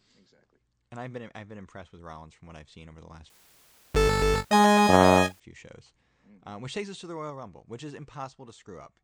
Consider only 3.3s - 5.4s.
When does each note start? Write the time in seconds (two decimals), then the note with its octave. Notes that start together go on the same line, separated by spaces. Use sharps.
3.95 G1 A4
4.51 G#3 D#5 G#5
4.88 F#2